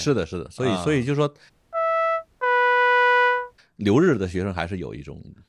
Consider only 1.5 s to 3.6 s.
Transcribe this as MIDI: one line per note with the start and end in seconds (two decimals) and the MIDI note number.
1.74 2.17 76
2.43 3.45 71